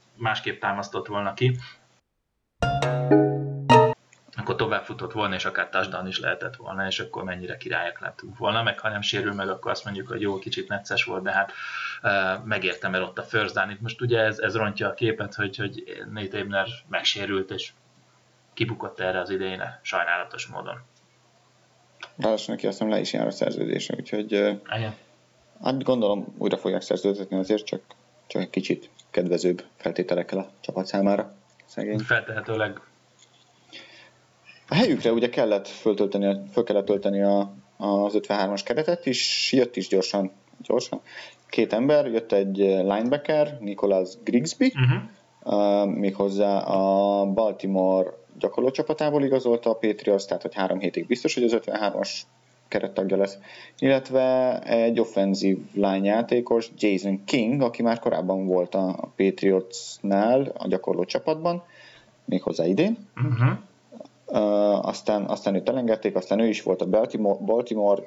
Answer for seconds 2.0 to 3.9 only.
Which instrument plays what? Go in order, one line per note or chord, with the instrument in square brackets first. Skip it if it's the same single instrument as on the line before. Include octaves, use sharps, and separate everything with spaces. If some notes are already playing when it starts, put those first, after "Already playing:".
[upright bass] C#3 [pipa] F5
[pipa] B2
[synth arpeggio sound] D#4 G#4 F#5
[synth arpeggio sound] B2 [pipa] A4 D#5 A#5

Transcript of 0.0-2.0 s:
másképp támasztott volna ki,